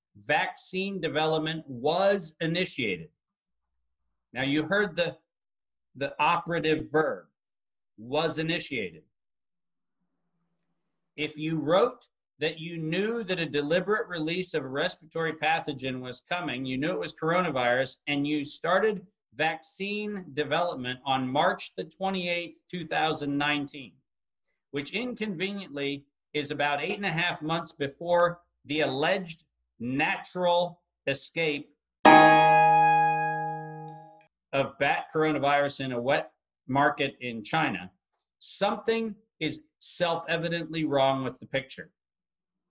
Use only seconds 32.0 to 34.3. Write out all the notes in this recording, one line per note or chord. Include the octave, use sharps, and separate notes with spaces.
D#3 G#5